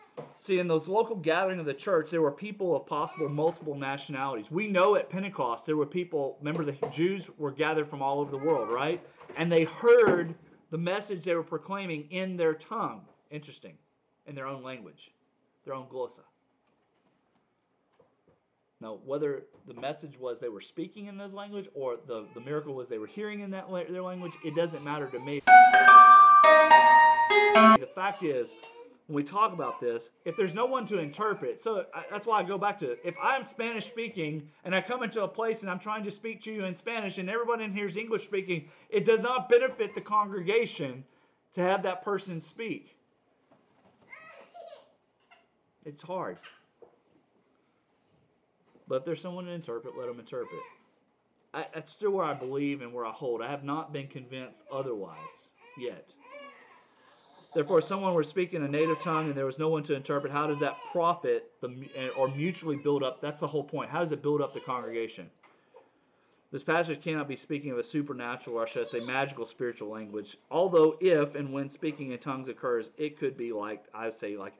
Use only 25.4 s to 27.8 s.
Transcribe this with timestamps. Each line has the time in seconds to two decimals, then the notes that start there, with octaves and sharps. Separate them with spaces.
25.47 F#5
25.74 G6
25.88 D6
26.44 D#4
26.71 A#5
27.30 G#4
27.55 A3